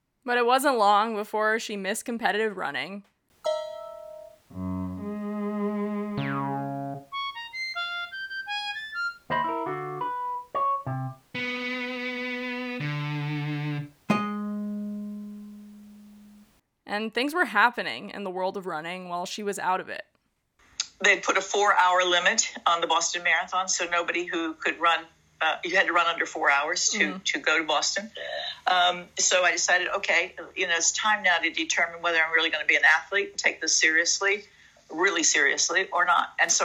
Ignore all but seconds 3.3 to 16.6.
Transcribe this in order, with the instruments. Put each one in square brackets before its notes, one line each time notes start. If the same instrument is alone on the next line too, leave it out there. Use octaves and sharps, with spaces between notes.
[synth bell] D#5 E5 A#5 E6
[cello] F#2
G#3
[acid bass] C#3
[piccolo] C#6
A#5
C7
F5
G6
G6
G#5
A6
F6
[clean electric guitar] D#2 C5 D#5 E5 B5 C6
E4 A#4
D3 F4 F#4
B4
C#5
C3
[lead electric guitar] B3
D3
[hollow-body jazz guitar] G#3 D#5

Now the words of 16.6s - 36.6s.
and things were happening in the world of running while she was out of it. They put a four-hour limit on the Boston Marathon, so nobody who could run. Uh, you had to run under four hours to, to go to Boston. Um, so I decided, okay, you know, it's time now to determine whether I'm really going to be an athlete and take this seriously, really seriously, or not. And so